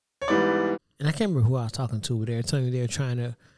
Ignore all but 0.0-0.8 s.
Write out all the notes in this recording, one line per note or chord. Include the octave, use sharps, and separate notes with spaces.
C#5
G#2 E3 G3 B3 D5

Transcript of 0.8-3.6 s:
and I can't remember who I was talking to, but they were telling me they were trying to